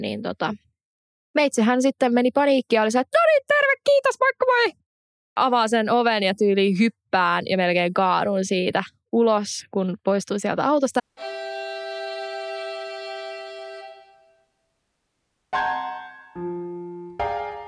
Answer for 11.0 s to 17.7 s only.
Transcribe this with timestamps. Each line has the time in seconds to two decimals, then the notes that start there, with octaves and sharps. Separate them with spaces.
11.18 G4 E5
15.53 F#5 A5 A#5 C6 G6 G#6
16.36 F3
17.19 G#4 D5 F5 G5 G#5 A#5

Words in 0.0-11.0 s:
niin tota, meitsihän sitten meni paniikki ja oli se, että no niin, terve, kiitos, moikka moi! Avaa sen oven ja tyyli hyppään ja melkein kaadun siitä ulos, kun poistuu sieltä autosta